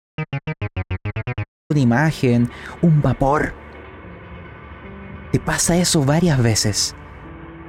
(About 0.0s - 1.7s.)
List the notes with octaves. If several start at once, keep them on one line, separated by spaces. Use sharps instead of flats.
D#3
C#3
D#3
G#2
F#2
F#2
G#2
A2
B2
G#2